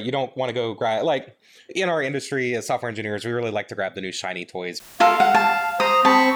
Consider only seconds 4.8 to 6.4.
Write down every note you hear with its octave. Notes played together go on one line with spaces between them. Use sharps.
F4 A4 A#4 F5
F#5
A5
C5 A#5 D#6
C4 A5 B5 C#6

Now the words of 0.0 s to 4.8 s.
You don't want to go grab, like in our industry as software engineers, we really like to grab the new shiny toys